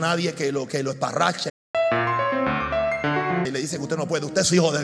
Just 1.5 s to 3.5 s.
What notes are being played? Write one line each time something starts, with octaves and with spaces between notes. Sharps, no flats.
E5
A#2
C6
C#5
C4
D2
D6
E5
C7
D3
F#4
F3